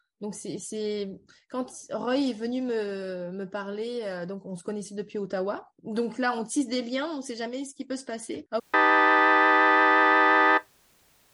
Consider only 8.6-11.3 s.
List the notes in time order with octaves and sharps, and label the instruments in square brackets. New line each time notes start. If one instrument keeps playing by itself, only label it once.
[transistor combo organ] D#4 G4 B4 A5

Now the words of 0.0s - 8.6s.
Donc c'est quand Roy est venu me, me parler, donc on se connaissait depuis Ottawa. Donc là on tisse des liens, on sait jamais ce qui peut se passer à